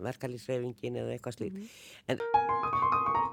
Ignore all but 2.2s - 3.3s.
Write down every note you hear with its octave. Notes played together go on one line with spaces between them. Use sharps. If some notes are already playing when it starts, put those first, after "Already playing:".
Already playing: A#4
G#5
C6
D#6
C#6
C6
D#6
C#6
A#5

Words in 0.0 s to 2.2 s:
verkalýsreifingin eða eitthvað slíkt. Mm -hmm. en,